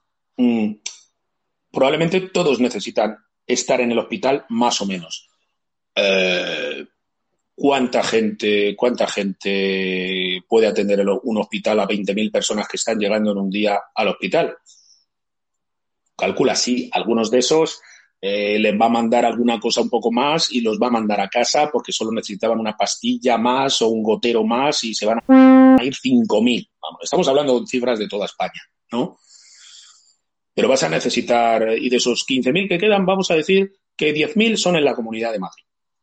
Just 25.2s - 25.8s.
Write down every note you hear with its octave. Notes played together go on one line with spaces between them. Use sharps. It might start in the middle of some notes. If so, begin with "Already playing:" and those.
C4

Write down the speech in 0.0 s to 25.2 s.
mm, probablemente todos necesitan estar en el hospital más o menos. Eh, ¿Cuánta gente, cuánta gente puede atender un hospital a 20.000 personas que están llegando en un día al hospital? Calcula, sí, algunos de esos eh, les va a mandar alguna cosa un poco más y los va a mandar a casa porque solo necesitaban una pastilla más o un gotero más y se van